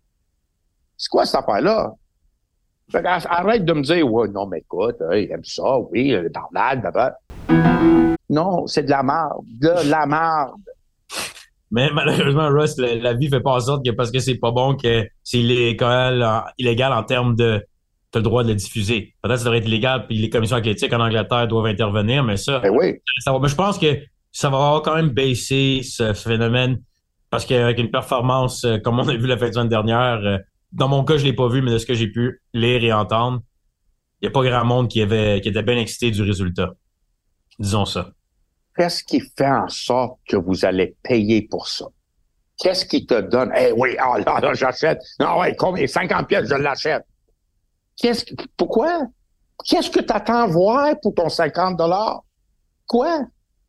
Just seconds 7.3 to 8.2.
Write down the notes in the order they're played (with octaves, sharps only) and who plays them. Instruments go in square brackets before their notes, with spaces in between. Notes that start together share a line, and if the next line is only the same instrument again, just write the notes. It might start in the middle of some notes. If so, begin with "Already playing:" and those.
[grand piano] E3 [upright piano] B3
[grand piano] F3 [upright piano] B3
[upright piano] E3
B3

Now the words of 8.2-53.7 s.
Non, c'est de la merde, de la merde. Mais malheureusement, Russ, la, vie fait pas en sorte que parce que c'est pas bon que c'est illégal, illégal en termes de tu le droit de le diffuser. Peut-être que ça devrait être illégal, puis les commissions athlétiques en Angleterre doivent intervenir, mais ça, ben oui. ça va. Mais je pense que ça va avoir quand même baissé ce phénomène parce qu'avec une performance euh, comme on a vu la fin de semaine dernière, euh, dans mon cas, je l'ai pas vu, mais de ce que j'ai pu lire et entendre, il n'y a pas grand monde qui avait qui était bien excité du résultat. Disons ça. Qu'est-ce qui fait en sorte que vous allez payer pour ça? Qu'est-ce qui te donne? Eh oui, ah là, là j'achète. Non, ouais, combien? 50 pièces, je l'achète. Qu'est-ce que, pourquoi? Qu'est-ce que tu attends voir pour ton 50 dollars? Quoi?